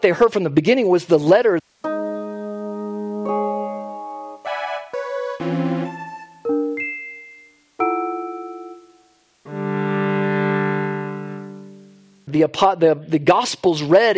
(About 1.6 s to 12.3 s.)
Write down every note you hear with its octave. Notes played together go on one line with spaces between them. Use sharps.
G#3 D#4
G#4 C#5
D5 E5 F#5 G#5 B5
B4 C#5
E3 C4 C#4 F4
A5
D4 A#4
C7 E7
E4 F4 A4 F#5 E6 D7
D3 G3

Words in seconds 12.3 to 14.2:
the, the, the Gospels read